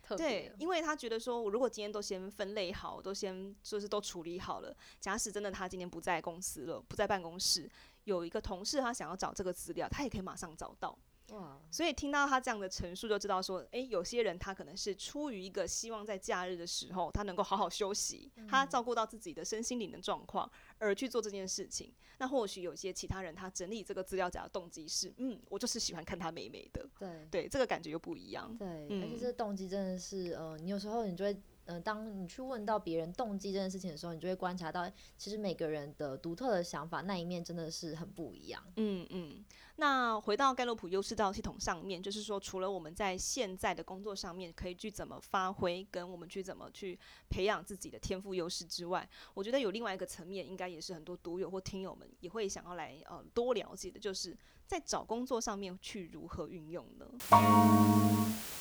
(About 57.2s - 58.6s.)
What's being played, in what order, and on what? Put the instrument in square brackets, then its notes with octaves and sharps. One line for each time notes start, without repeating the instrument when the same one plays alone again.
[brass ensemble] G#2 [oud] A3 D4 D#4 [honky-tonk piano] F5 A#5 C#6